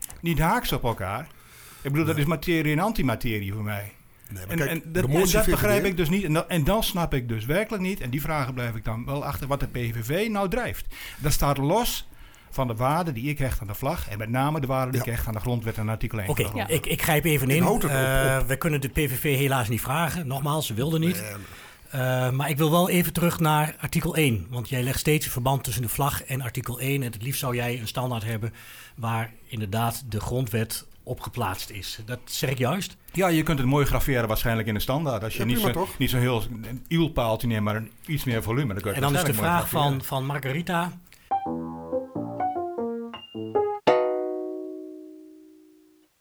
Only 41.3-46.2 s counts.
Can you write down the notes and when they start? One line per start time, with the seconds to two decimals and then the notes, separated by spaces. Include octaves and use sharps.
41.31 G5
41.46 E2
41.92 C4
42.15 A#1
42.40 F#5
42.55 F4
42.78 A#3
43.14 F7
43.35 A2
43.55 G#4
43.87 D#4 F#4 B4 F5 F#5 A5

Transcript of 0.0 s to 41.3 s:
niet haaks op elkaar. Ik bedoel, dat is materie en antimaterie voor mij. Nee, maar En, kijk, en, dat, en begrijp ik dus niet. En dan, en dan snap ik dus werkelijk niet. En die vragen blijf ik dan wel achter wat de PVV nou drijft. Dat staat los van de waarde die ik hecht aan de vlag. En met name de waarde die Ja. ik hecht aan de grondwet en artikel 1 Oké, ik, ik grijp even in. Op, Eh, we kunnen de PVV helaas niet vragen. Nogmaals, ze wilden niet. Eh, maar ik wil wel even terug naar artikel 1. Want jij legt steeds een verband tussen de vlag en artikel 1. En het liefst zou jij een standaard hebben waar inderdaad de grondwet op geplaatst is. Dat zeg ik juist. Ja, je kunt het mooi graveren waarschijnlijk in de standaard. Als je Ja, niet, prima zo, toch? niet zo'n heel een ielpaaltje neemt, maar een, iets meer volume. Dan kun je En dan is de vraag van, van Margarita...